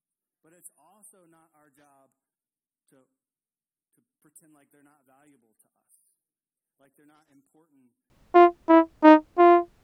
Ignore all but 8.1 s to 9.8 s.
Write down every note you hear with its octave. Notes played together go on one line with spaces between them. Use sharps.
F4
E4
D#4
F4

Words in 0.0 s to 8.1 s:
But it's also not our job to, to pretend like they're not valuable to us, like they're not important